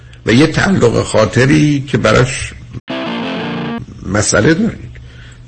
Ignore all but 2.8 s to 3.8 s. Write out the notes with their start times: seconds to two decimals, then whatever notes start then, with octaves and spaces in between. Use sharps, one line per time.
2.90 C4 E4
3.06 F3 A#3 D4
3.23 A3 C4
3.39 D3 A#3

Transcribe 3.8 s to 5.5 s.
مسئله دارید.